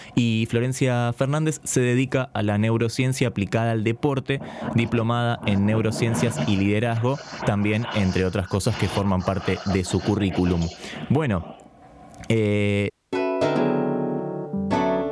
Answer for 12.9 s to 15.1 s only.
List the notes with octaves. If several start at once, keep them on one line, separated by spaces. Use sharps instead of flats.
C#4 F#4 A4 B4 E5
D3 C4 D#4 A#4 B4 E5
D#3 F#3 B3 D4 E4 G#4
F2 G3
C2 F#3 A3 B3 C#4 D4 E5 A5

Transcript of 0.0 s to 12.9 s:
y Florencia Fernández se dedica a la neurociencia aplicada al deporte, diplomada en neurociencias y liderazgo, también entre otras cosas que forman parte de su currículum. Bueno, eh,